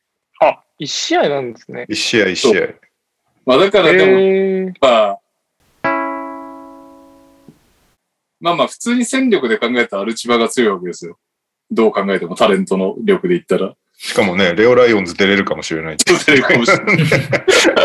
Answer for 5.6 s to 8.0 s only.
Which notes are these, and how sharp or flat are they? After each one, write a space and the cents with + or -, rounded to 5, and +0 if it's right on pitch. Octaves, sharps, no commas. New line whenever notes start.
C#4 -10 E4 +0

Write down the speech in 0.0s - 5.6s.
あ、一試合なんですね。一試合一試合。まあ、だからでも、えー、まあ、